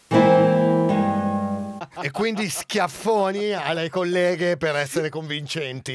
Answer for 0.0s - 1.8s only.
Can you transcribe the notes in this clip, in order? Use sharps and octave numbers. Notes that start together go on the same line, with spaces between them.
E3 G#3 A#3 C4 E4
G2 G#3